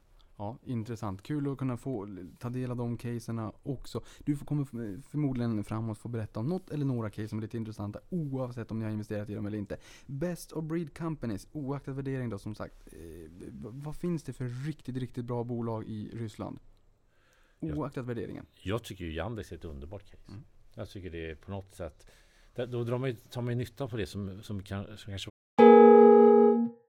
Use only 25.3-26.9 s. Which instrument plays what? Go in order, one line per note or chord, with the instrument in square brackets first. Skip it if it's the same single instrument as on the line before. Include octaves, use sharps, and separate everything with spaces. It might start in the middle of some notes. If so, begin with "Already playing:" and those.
[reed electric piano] A#3 [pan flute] G#4 [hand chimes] A#4 B4 G#5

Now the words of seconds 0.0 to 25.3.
Ja, intressant. Kul att kunna få ta del av de caserna också. Du kommer förmodligen framåt få berätta om något eller några case som är lite intressanta oavsett om ni har investerat i dem eller inte. Best of breed companies, oaktat värdering då som sagt. Eh, vad finns det för riktigt, riktigt bra bolag i Ryssland? Oaktat värderingen. Jag tycker ju Yandex är ett underbart case. Mm. Jag tycker det är på något sätt där, då drar man, tar man ju nytta på det som, som, kan, som kanske